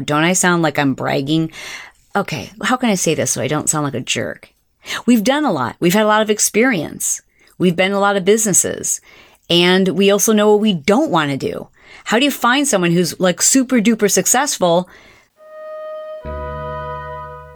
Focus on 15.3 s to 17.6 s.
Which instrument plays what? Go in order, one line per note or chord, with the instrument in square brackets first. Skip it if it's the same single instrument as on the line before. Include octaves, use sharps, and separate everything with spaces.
[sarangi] D#5
[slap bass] D2 [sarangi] B4 [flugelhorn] D#5